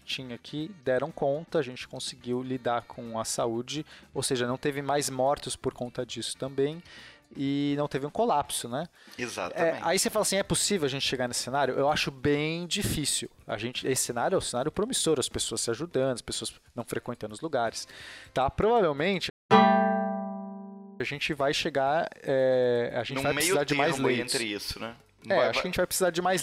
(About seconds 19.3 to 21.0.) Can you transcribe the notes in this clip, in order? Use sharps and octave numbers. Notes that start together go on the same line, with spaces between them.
G3 A3 G4